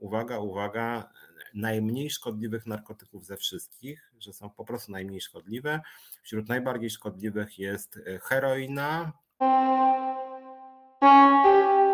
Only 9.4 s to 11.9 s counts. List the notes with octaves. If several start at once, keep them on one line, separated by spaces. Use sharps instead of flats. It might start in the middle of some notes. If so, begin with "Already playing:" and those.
Already playing: C4
C#4
G4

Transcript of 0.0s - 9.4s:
uwaga, uwaga, najmniej szkodliwych narkotyków ze wszystkich, że są po prostu najmniej szkodliwe. Wśród najbardziej szkodliwych jest heroina,